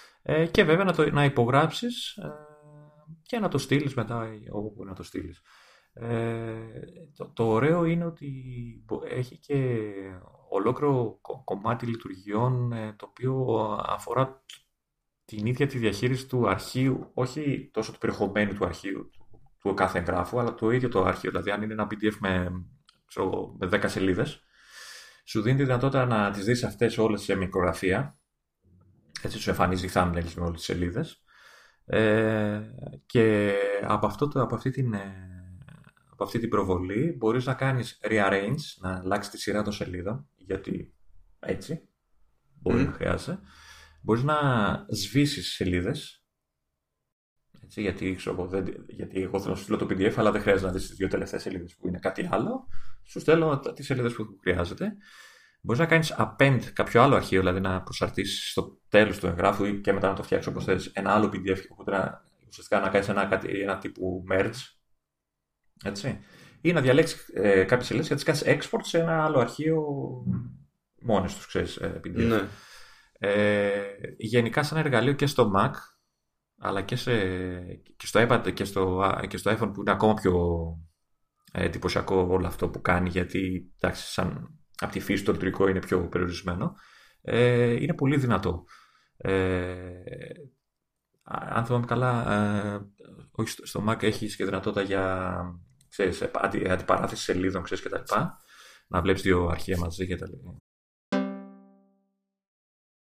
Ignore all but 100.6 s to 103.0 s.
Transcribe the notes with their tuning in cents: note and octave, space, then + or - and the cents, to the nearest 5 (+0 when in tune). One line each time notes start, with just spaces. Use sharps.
G3 +0 C4 +0 B4 +35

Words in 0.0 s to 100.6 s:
ε, και βέβαια να, το, να υπογράψεις ε, και να το στείλεις μετά όπου να το στείλεις. Ε, το, το ωραίο είναι ότι έχει και ολόκληρο κομμάτι λειτουργιών ε, το οποίο αφορά την ίδια τη διαχείριση του αρχείου, όχι τόσο του περιεχομένου του αρχείου του, του κάθε εγγράφου, αλλά το ίδιο το αρχείο. Δηλαδή, αν είναι ένα PDF με, ξέρω, με 10 σελίδες, σου δίνει τη δυνατότητα να τις δεις αυτές όλες σε μικρογραφία έτσι σου εμφανίζει thumbnails με όλες τις σελίδες. Ε, και από, αυτό, από, αυτή την, ε, από αυτή την προβολή μπορείς να κάνεις rearrange, να αλλάξεις τη σειρά των σελίδων, γιατί έτσι μπορεί να χρειάζεται. Μπορείς να σβήσεις σελίδες, έτσι, γιατί, ξέρω, δεν, γιατί εγώ θέλω να σου στείλω το PDF, αλλά δεν χρειάζεται να δεις τις δύο τελευταίες σελίδες που είναι κάτι άλλο. Σου στέλνω τις σελίδες που χρειάζεται. Μπορείς να κάνεις append κάποιο άλλο αρχείο, δηλαδή να προσαρτήσεις στο τέλος του εγγράφου ή και μετά να το φτιάξεις όπως θες ένα άλλο PDF. Οπότε να, ουσιαστικά να κάνεις ένα, ένα τύπου merge. Έτσι. Ή να διαλέξεις ε, κάποιες σελίδες και να τις κάνεις export σε ένα άλλο αρχείο μόνες τους, ξέρεις, ε, PDF. Ναι. Ε, γενικά, σαν εργαλείο και στο Mac, αλλά και, σε, και στο iPad και στο, και στο iPhone που είναι ακόμα πιο ε, εντυπωσιακό όλο αυτό που κάνει, γιατί εντάξει, σαν από τη φύση το λειτουργικό είναι πιο περιορισμένο, ε, είναι πολύ δυνατό. Ε, αν θυμάμαι καλά, ε, όχι στο Mac έχεις και δυνατότητα για ξέρεις, αντιπαράθεση σελίδων ξέρεις, και τα λοιπά. Να βλέπεις δύο αρχεία μαζί και τα